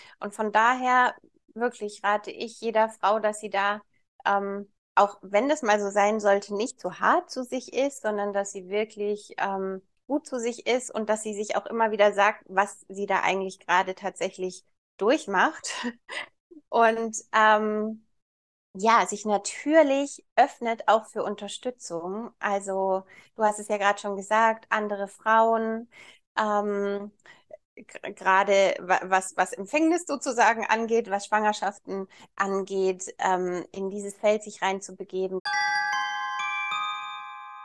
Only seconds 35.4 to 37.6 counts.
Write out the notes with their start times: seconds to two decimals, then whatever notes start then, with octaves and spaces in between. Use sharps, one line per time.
35.45 G#5 D6 G6 G#6
35.53 B6
35.61 G#6
35.68 B6
35.75 G#6
35.93 C6 C7
36.39 D6 D7
36.71 D#6 D#7